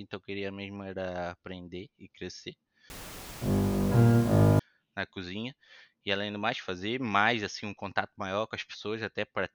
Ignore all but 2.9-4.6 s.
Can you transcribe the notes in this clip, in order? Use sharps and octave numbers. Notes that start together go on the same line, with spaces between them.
G1
A#2
G#1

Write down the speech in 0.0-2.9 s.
então eu queria mesmo era aprender e crescer